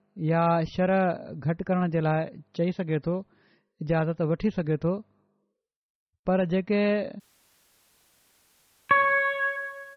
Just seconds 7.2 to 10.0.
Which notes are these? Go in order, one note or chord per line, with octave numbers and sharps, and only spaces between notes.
C#5